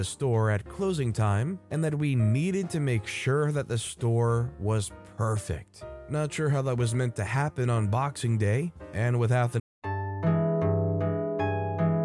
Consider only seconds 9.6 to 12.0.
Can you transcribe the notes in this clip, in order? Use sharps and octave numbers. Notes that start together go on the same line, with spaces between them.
G2 A5
E3 G#3
G2
E3 G#3
G2 G#5
E3 G#3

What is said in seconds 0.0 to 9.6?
the store at closing time, and that we needed to make sure that the store was perfect. Not sure how that was meant to happen on Boxing Day, and with half the